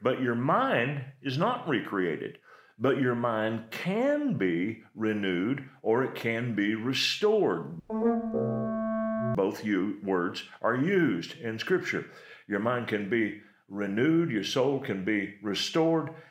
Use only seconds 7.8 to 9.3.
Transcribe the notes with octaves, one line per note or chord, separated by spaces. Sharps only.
A3
A#3
A3
C2 B2
B2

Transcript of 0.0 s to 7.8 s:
But your mind is not recreated. But your mind can be renewed or it can be restored.